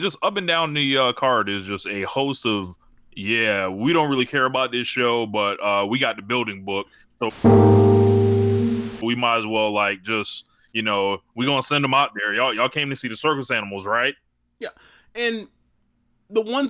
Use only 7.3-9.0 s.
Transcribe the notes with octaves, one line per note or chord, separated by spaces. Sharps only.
G#2 A3 A#3 G4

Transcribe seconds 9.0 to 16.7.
we might as well, like, just you know, we're gonna send them out there. Y'all, y'all came to see the circus animals, right? Yeah, and the one